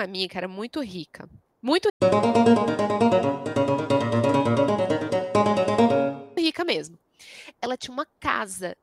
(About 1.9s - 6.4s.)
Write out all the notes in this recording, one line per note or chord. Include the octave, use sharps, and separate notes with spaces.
F#3
G#3
A#3
A#3
A#3
G#3
D#3
G#3
G#3
A#3
F#3
C#3
D#3
C#3
C#3
D#3
C#3
A#2
A#2
C#3
D#3
C#3
A#2
C#3
G#3
F#3
D#3
D#3
F#3
G#3
G#3
F#3
G#3
A#3
C#3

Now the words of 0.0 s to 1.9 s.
amiga que era muito rica. Muito